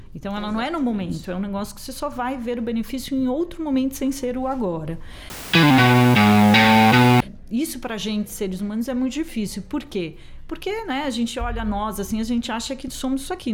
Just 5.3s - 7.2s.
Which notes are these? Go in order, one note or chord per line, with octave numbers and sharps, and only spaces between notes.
E3
D3
C3
B2
G#2
A2
B2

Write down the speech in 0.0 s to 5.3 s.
Então ela Exatamente. não é no momento, é um negócio que você só vai ver o benefício em outro momento sem ser o agora.